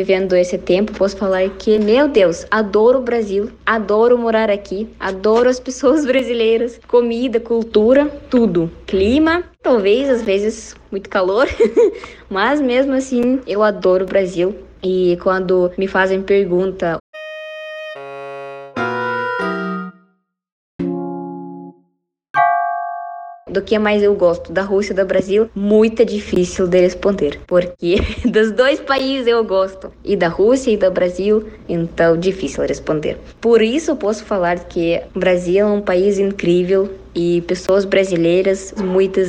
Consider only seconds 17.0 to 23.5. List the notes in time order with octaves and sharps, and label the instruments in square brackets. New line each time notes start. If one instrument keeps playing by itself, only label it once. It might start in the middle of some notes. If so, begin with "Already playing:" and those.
[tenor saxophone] D#5
C#3
[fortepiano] A#2 F#4 F5 [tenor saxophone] A#4 [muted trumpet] B4
[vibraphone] F#3 D#6 [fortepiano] E4 G4
[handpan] F3 C#4 F4
[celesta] F5 F#5 G#5 C#6 D6 G6